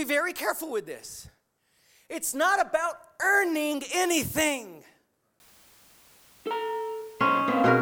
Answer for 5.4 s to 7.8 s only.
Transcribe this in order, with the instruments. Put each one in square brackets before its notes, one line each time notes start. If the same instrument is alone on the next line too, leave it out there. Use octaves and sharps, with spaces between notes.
[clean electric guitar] A4 A#5
[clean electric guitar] F#2 A#2 C5 [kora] C#4 D#4
[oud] A#3 [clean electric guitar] C4 B4 C5
[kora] B2 A#4 [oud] D4 D#4 G#4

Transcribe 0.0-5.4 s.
be very careful with this. It's not about earning anything.